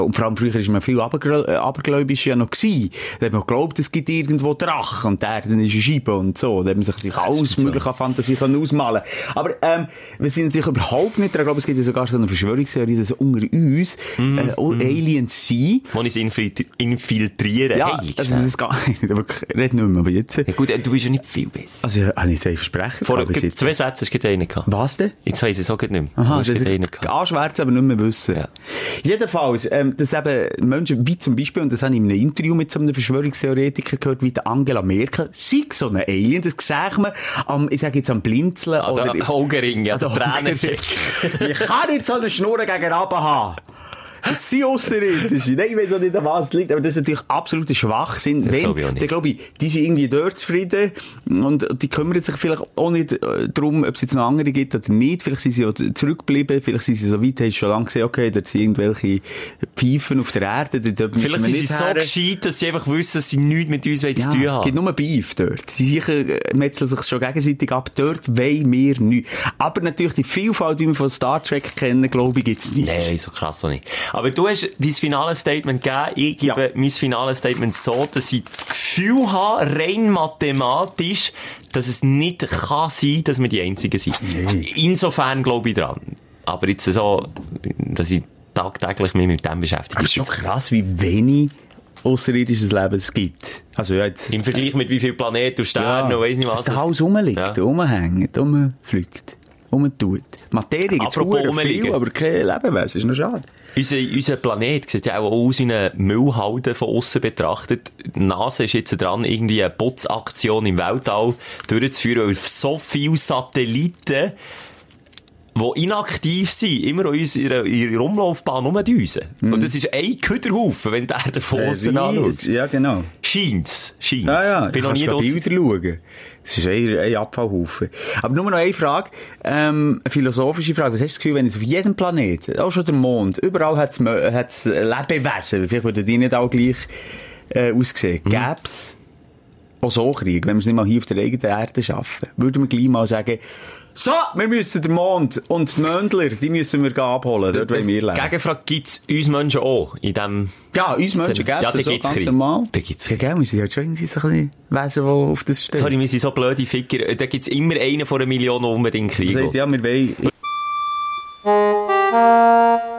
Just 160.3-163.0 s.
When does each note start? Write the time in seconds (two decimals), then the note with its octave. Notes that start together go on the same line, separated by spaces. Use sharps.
160.44 D6
161.46 G#3
161.89 G4
162.12 A#3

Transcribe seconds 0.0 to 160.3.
Und vor allem früher ist man viel äh, abergläubisch ja noch gewesen. Da hat man geglaubt, es gibt irgendwo Drachen und der dann ist eine Scheibe und so. Da hat man sich natürlich alles mögliche an Fantasie können ausmalen Aber, ähm, wir sind natürlich überhaupt nicht dran. Ich glaube, es gibt ja sogar so eine Verschwörungstheorie, dass unter uns, äh, all Aliens sind. Es infiltri infiltrieren. Ja, hey, also, das gar nicht, wirklich, red nicht mehr, aber jetzt. ja, gut, äh, du bist ja nicht viel besser. Also, habe ich jetzt ein Versprechen Vor bis gibt jetzt. zwei Sätze du gerade einen gehabt. Was denn? Jetzt weiss ich es auch nicht mehr. Aha, das gerade einen gehabt. anschwärzen, aber nicht mehr wissen. Ja. Jedenfalls, ähm, dass eben Menschen, wie zum Beispiel, und das habe ich in einem Interview mit so einem Verschwörungstheoretiker gehört, wie der Angela Merkel, sei so eine Alien, das sieht man am, ich sage jetzt am Blinzeln An oder... der Augenring, ja, der der Tränen Augenring. Ich kann nicht so eine Schnur gegen Raben haben. Das sind Außerirdische. Nein, ich weiß auch nicht, an was es liegt, aber das ist natürlich absoluter Schwachsinn. Das Wenn, glaube ich auch nicht. dann glaube ich, die sind irgendwie dort zufrieden und die kümmern sich vielleicht auch nicht äh, darum, ob es jetzt noch andere gibt oder nicht. Vielleicht sind sie auch zurückgeblieben, vielleicht sind sie so weit, haben schon lange gesehen, okay, dort sind irgendwelche Pfeifen auf der Erde, dort Vielleicht sind sie so gescheit, dass sie einfach wissen, dass sie nichts mit uns wollen zu tun Ja, es gibt haben. nur Beef dort. Sie sicher äh, metzeln sich schon gegenseitig ab. Dort wollen wir nichts. Aber natürlich die Vielfalt, wie wir von Star Trek kennen, glaube ich, gibt's nicht. Nein, so krass auch nicht. Aber du hast dein finales Statement gegeben. Ich gebe Ja. mein finales Statement so, dass ich das Gefühl habe, rein mathematisch, dass es nicht kann sein, dass wir die Einzigen sind. Insofern glaube ich dran. Aber jetzt so, dass ich tagtäglich mich mit dem beschäftige. Aber es ist schon krass, wie wenig außerirdisches Leben es gibt. Also ja, jetzt... Im Vergleich mit wie viel Planeten und Sternen und weiss nicht was. Dass da alles rumliegt, Ja. rumhängt, rumfliegt, rumtut. Materie verdammt rumliegen. viel, aber kein Lebewesen. Ist noch schade. Unser, unser Planet sieht ja auch aus wie eine Müllhalde von außen betrachtet. Die NASA ist jetzt dran, irgendwie eine Putzaktion im Weltall durchzuführen, weil so viele Satelliten, die inaktiv sind, immer in ihrer, ihrer Umlaufbahn rumdüsen. Und das ist ein Köderhaufen, wenn der von außen anschaut. Ja, genau. Scheint's. Scheint's. Ja, ja, Bin du noch nie. Bilder schauen. Es ist ein, ein Abfallhaufen. Aber nur noch eine Frage, ähm, eine philosophische Frage. Was hast du das Gefühl, wenn jetzt auf jedem Planeten, auch schon der Mond, überall hat es Lebewesen, vielleicht würden die nicht auch gleich äh, aussehen, Mhm. gäb's auch so Krieg, wenn wir es nicht mal hier auf der eigenen Erde schaffen, würden wir gleich mal sagen, so, wir müssen den Mond und die Möndler, die müssen wir abholen, dort wollen wir leben. Gegenfrage gibt's uns Menschen auch in dem Ja, uns Menschen gäbe Ja, es da so gibt's ganz Krieg. normal. Da gibt's Ja, gell, wir sind halt schon irgendwie so ein bisschen Wesen, die auf das stehen. Sorry, wir sind so blöde Ficker. Da gibt's immer einen von einer Million, der unbedingt Krieg sagt, ja, wir wollen immer